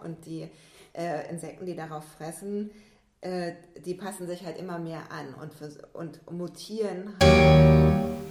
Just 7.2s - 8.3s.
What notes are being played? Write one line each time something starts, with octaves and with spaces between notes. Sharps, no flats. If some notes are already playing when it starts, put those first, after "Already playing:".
D#2 D#3 F#3 G3 C#5 G5